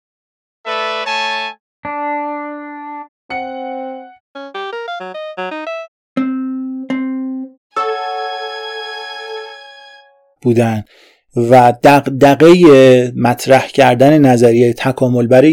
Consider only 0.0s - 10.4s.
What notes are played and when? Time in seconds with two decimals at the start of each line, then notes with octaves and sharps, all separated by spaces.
0.65 A3 A4 B4 D5 E5
1.05 A3 C#5 G#5 A5
1.85 D4
3.30 C4 F#5 C#7
4.35 C#4
4.55 G4
4.72 A#4
4.87 F5
5.00 F#3
5.14 D#5
5.38 F#3
5.51 D#4
5.67 E5
6.17 C4
6.90 C4
7.76 A4 C#5 F#5 G#5 A5 E6 G#6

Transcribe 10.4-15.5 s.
بودن و دقدقه مطرح کردن نظریه تکامل برای